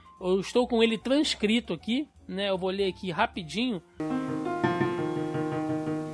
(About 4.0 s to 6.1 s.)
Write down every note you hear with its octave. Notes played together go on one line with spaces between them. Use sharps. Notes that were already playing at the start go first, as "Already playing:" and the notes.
Already playing: D#3
C4
D#3
F4
F3
F3
D#3
D#3
D#3
D#3
D#3
D#3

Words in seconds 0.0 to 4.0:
eu estou com ele transcrito aqui, né? Eu vou ler aqui rapidinho,